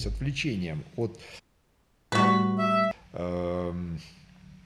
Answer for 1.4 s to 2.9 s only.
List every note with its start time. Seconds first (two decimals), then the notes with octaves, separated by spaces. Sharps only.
2.12 A2 G3 F#4 B4
2.58 E5